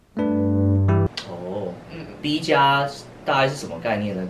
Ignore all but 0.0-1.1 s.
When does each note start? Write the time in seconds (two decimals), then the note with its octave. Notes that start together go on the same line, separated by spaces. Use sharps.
0.17 G2 A3 D4 B4
0.88 E3 G3 E4 G4